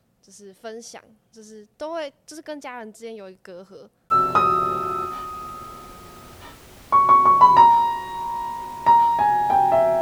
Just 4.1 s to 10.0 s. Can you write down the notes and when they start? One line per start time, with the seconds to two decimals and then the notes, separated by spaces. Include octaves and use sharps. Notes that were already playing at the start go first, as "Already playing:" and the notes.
Already playing: E6
4.35 D#6
6.92 C#6
7.09 C#6
7.25 C#6
7.41 B5
7.57 A#5
8.86 A#5
9.19 G#5
9.50 G5
9.72 E5